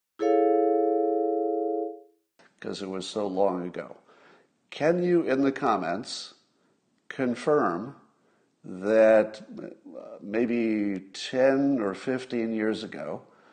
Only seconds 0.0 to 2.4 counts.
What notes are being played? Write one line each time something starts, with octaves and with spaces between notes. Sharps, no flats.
E4 G#4 A4 C#5 F5